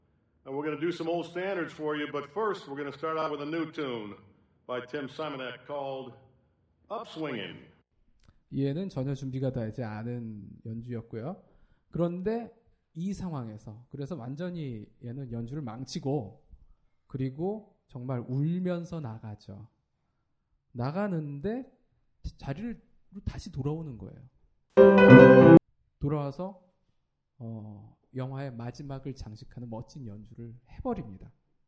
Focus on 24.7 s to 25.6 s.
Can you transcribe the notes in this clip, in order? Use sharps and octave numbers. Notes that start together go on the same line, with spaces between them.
G3 C5
B4
C3 B4
C5
E3